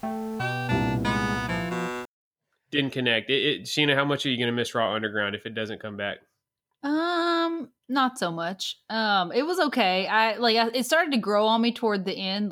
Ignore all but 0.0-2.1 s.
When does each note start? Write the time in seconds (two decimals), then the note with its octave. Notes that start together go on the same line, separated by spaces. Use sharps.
0.03 A3 G5
0.40 B2 G4
0.69 C2 A#2 D4
1.05 G#3 B3
1.49 E3 F3
1.71 B2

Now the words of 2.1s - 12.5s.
didn't connect. It, it, Sheena, how much are you going to miss Raw Underground if it doesn't come back? Um, not so much. Um, it was okay. I like I, it started to grow on me toward the end.